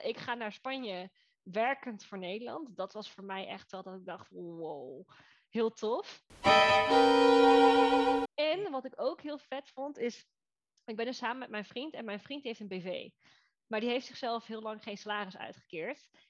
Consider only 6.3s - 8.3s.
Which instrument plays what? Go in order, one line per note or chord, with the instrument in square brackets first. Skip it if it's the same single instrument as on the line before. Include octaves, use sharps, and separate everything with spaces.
[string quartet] A4 D#5 E5 G5 B5
C#4 A#4 B4 G5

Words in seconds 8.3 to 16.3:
En wat ik ook heel vet vond is, ik ben dus samen met mijn vriend en mijn vriend heeft een BV. Maar die heeft zichzelf heel lang geen salaris uitgekeerd.